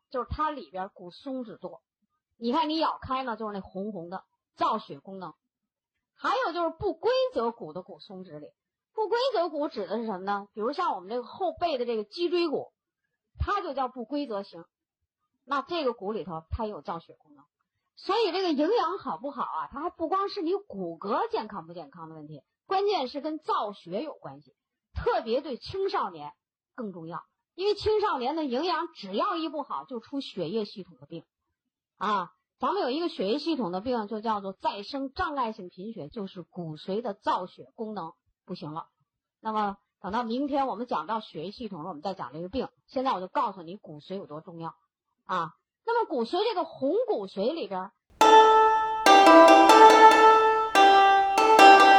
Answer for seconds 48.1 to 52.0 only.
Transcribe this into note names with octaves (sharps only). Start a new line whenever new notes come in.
A4
G4
E4
G4
A4
A4
A4
G4
A4
G4
G4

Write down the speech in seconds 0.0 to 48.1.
就是它里边骨松脂多。你看你咬开呢，就是那红红的造血功能。还有就是不规则骨的骨松脂里，不规则骨指的是什么呢？比如像我们这个后背的这个脊椎骨，它就叫不规则型。那这个骨里头它也有造血功能，所以这个营养好不好啊？它还不光是你骨骼健康不健康的问题，关键是跟造血有关系，特别对青少年更重要，因为青少年的营养只要一不好，就出血液系统的病啊。咱们有一个血液系统的病，就叫做再生障碍性贫血，就是骨髓的造血功能不行了。那么等到明天我们讲到血液系统了，我们再讲这个病。现在我就告诉你骨髓有多重要啊。那么骨髓这个红骨髓里边，